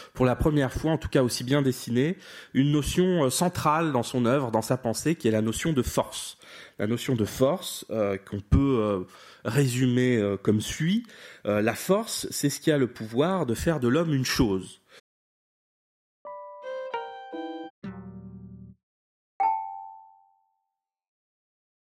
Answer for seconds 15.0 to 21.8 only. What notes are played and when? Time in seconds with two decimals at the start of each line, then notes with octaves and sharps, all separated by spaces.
16.25 D5 B5
16.63 C5
16.94 A#4 G5
17.33 D#4 E4 B4 G5
17.84 D#2 A#2 F#3 G3
19.40 G5 A5